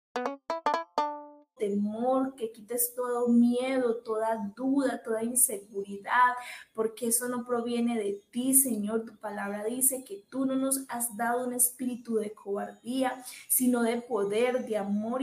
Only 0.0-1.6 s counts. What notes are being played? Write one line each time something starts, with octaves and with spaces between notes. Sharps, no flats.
B3
C#4
E4
D4
E4
D4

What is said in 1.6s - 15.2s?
temor, que quites todo miedo, toda duda, toda inseguridad, porque eso no proviene de ti, Señor. Tu palabra dice que tú no nos has dado un espíritu de cobardía, sino de poder, de amor